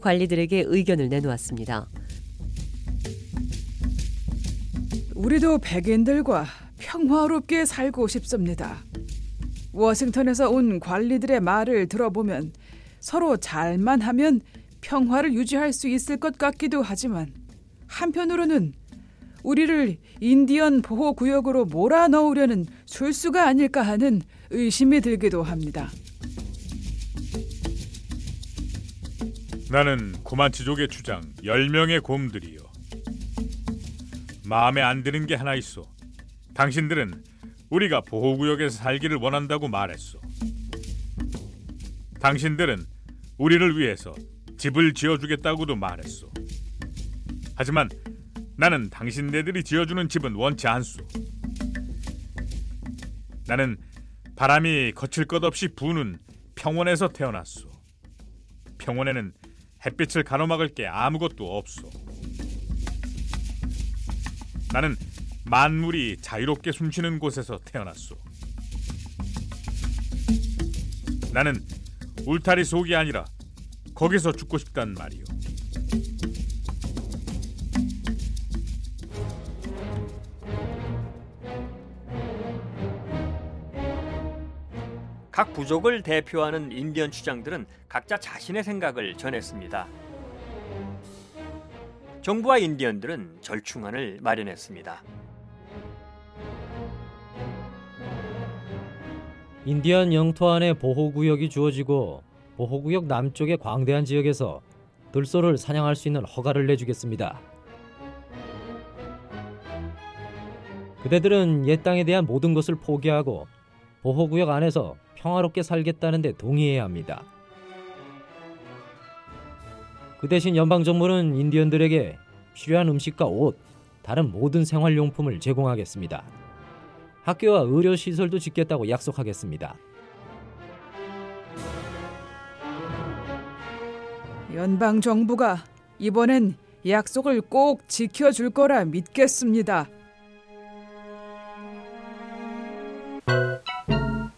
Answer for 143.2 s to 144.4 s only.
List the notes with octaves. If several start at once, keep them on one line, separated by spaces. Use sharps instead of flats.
B2 F#4 B4 C5 E5 F#6
F#5 B5 E6
G#1 C#3 A3 A#5 F6